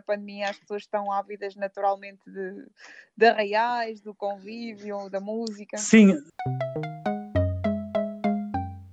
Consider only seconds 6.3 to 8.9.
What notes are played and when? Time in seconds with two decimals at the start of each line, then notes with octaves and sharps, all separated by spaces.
6.39 F#5
6.46 C3
6.61 E5
6.76 D#3
6.83 F5
7.06 G#3 F#5
7.35 F#2 D#5
7.64 G#3 E5
7.95 G#3 E5
8.24 G#3 F5
8.54 F#2 G5